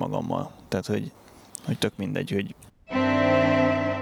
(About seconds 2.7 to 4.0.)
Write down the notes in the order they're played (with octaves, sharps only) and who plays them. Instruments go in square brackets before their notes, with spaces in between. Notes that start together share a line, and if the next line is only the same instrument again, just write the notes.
[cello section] G2 D#3 C4 D4 E5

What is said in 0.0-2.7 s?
magammal. Tehát, hogy, hogy tök mindegy, hogy,